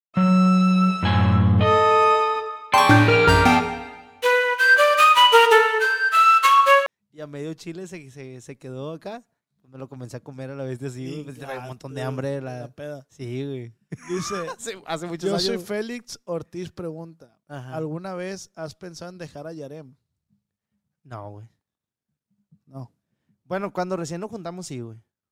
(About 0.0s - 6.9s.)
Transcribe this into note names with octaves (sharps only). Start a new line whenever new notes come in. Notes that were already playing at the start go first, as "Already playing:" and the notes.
F#3 E6
F#2 A2 G#5
A4 D#5 D#6
G#4 D5 G5 A5 C6 C#6
A2 D4 G6
A#4 F6
A#1 F#2 A#4 A#5 G6
B3 F5 G5 A5
B4
G6
D5
D#6
B5
A#4
A4
G6
E6
C#6
C#5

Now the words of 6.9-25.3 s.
Y a medio chile se, se, se quedó acá. Me lo comencé a comer a la vez así, güey. Pues traía un montón de hambre. La... La peda. Sí, güey. Dice, Hace, hace muchos yo años. soy Félix Ortiz pregunta. Ajá. ¿Alguna vez has pensado en dejar a Yarem? No, güey. No, Bueno, cuando recién nos juntamos, sí, güey.